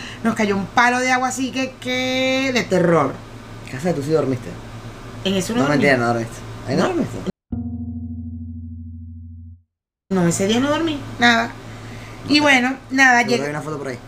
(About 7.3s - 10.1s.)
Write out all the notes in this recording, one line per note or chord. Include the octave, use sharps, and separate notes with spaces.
F2 A2 A#3 B3